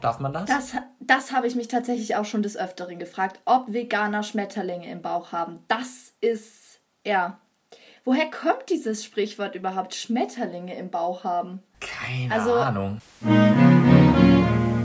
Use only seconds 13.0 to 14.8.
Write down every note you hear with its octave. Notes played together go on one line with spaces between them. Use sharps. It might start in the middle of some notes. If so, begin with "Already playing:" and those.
A#2 G#3 D#4
C#3 F3 B3
D#2 C#3 F3 B3 D#4
A#2 F#3 C#4 F4
A#2 F3 G#3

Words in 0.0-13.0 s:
Darf man das? Das, das habe ich mich tatsächlich auch schon des Öfteren gefragt, ob Veganer Schmetterlinge im Bauch haben. Das ist, ja. Woher kommt dieses Sprichwort überhaupt, Schmetterlinge im Bauch haben? Keine also, Ahnung.